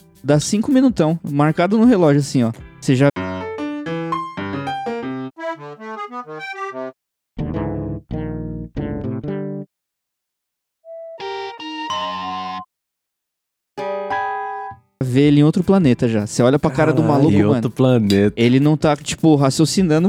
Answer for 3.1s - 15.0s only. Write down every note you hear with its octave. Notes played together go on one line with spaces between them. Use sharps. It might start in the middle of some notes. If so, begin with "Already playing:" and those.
F#2
A4
D4
E3
C6
G2
C#3
G5
A#3
C3
E4
D3
A3
G#4
B3
D#3
G5
G4
C3
E1 D#2 D3
C#2 G#2 D3 E3
A#1 D#3
G1 C#2 A2 D3
A2 C3
D3 G3
E5
G4 G#4 A#4 G5
D#4 A#4 A#5
F#2 D#5 C6
F#5
G3 G#4
G#4 G5 B5 G#6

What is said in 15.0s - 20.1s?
vê ele em outro planeta já. Você olha pra cara do maluco, E mano. outro planeta. Ele não tá, tipo, raciocinando